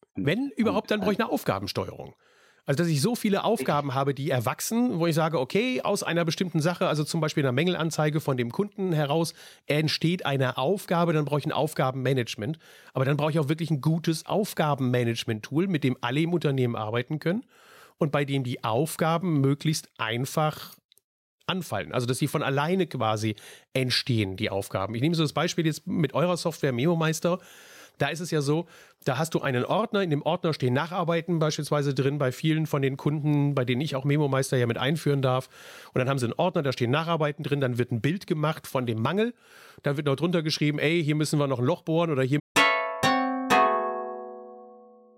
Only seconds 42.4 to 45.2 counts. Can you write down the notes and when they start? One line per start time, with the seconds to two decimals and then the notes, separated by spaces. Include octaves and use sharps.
42.56 A4 B4 C#5 E5 F5
43.03 C4 C#5 F#5
43.50 A3 B3 F#4 G#4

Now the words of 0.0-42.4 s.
Wenn überhaupt, dann brauche ich eine Aufgabensteuerung. Also, dass ich so viele Aufgaben habe, die erwachsen, wo ich sage, okay, aus einer bestimmten Sache, also zum Beispiel einer Mängelanzeige von dem Kunden heraus, entsteht eine Aufgabe, dann brauche ich ein Aufgabenmanagement. Aber dann brauche ich auch wirklich ein gutes Aufgabenmanagement-Tool, mit dem alle im Unternehmen arbeiten können und bei dem die Aufgaben möglichst einfach anfallen. Also, dass sie von alleine quasi entstehen, die Aufgaben. Ich nehme so das Beispiel jetzt mit eurer Software Memo Meister. Da ist es ja so, da hast du einen Ordner, in dem Ordner stehen Nacharbeiten beispielsweise drin, bei vielen von den Kunden, bei denen ich auch Memo Meister ja mit einführen darf. Und dann haben sie einen Ordner, da stehen Nacharbeiten drin, dann wird ein Bild gemacht von dem Mangel. Da wird noch drunter geschrieben, ey, hier müssen wir noch ein Loch bohren oder hier